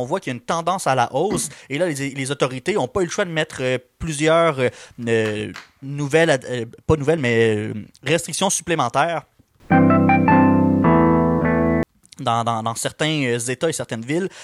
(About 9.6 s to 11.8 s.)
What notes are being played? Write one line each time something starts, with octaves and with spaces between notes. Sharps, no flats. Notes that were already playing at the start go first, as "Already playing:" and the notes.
G2 E3 C4 G5
E5
G5
G2 E3 C4 A5
E2 E3 A3
E2 E3 A3